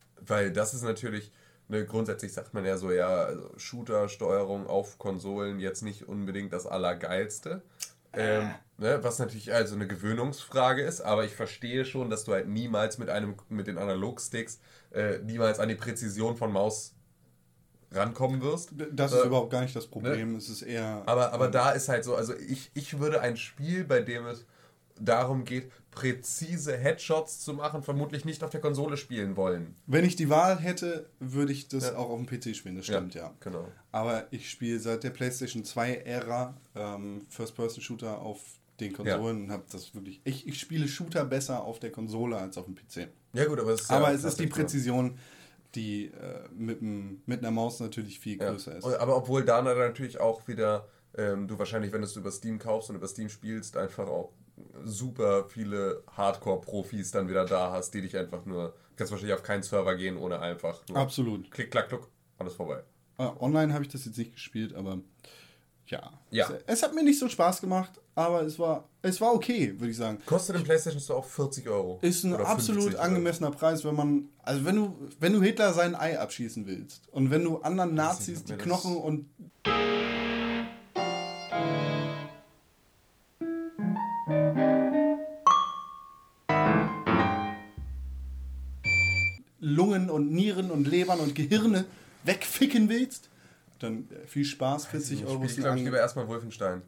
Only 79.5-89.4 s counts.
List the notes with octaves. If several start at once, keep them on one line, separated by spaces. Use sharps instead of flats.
C2 G3 A#3 G#4 E6
F3 G3 F#4 F5
A2 D3 E3 G#3 E4 F5
E4
F3 G#3
A5 A#5
D#2 D#3 D#4 D5
C4 C#4 D#4 G4 D5 D#5
D4 D#5
C#6 D6
G#1 D#3 E5 F#5 B5
C#2 G#2 E3 A3
C6
F#2 A2 F3 C4
G#2 G5 C6 A#6
C2
F#2 D7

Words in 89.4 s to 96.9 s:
Lungen und Nieren und Lebern und Gehirne wegficken willst, dann viel Spaß, 40 Ich Euro ein glaube ich, lieber erstmal Wolfenstein.